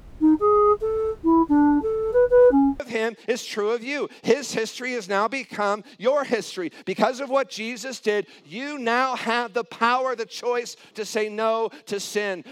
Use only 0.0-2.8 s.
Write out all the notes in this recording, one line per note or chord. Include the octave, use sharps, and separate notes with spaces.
D#4
G#4
A4
E4
D4
A4
B4
B4
C#4